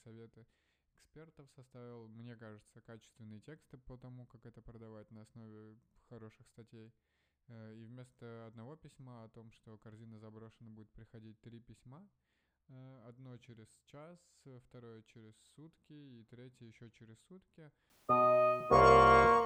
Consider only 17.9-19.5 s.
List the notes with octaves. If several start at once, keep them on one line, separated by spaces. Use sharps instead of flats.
B2 D#5
C2 A#3 F4 B4 C#5 C#6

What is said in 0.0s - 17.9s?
советы экспертов составил, мне кажется, качественные тексты по тому, как это продавать на основе хороших статей. Э, и вместо одного письма о том, что корзина заброшена, будет приходить три письма. Э, одно через час, второе через сутки и третье еще через сутки.